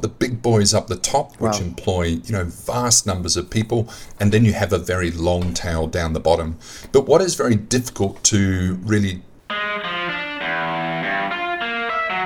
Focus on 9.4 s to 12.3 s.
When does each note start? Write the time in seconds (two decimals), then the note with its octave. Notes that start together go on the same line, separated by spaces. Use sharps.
9.50 G#3
9.84 F3
10.09 D4
10.41 E2
11.03 G2
11.31 F4
11.61 A#3
11.90 E5
12.10 F#3